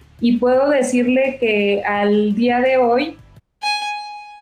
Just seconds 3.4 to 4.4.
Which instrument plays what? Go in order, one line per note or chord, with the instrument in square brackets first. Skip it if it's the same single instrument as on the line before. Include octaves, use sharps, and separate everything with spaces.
[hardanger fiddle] G#5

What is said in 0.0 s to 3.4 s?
y puedo decirle que al día de hoy